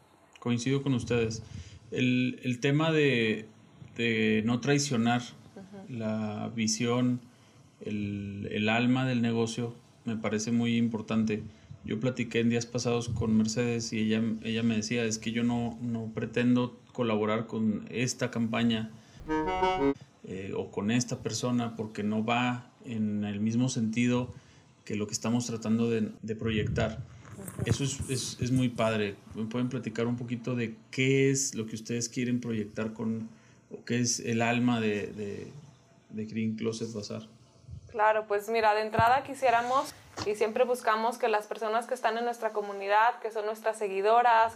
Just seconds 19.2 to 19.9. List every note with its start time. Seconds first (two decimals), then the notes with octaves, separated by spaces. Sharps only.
19.29 D#3
19.46 F#3
19.62 F#3
19.79 C#3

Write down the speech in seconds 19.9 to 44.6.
eh, o con esta persona porque no va en el mismo sentido que lo que estamos tratando de, de proyectar. Eso es, es, es muy padre. ¿Me pueden platicar un poquito de qué es lo que ustedes quieren proyectar con, o qué es el alma de, de, de Green Closet Bazaar? Claro, pues mira, de entrada quisiéramos y siempre buscamos que las personas que están en nuestra comunidad, que son nuestras seguidoras,